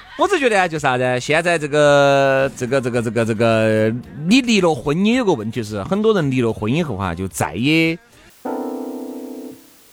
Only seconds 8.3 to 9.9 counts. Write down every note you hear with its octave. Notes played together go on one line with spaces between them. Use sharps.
B3 C4 D4 E4 A4 A#4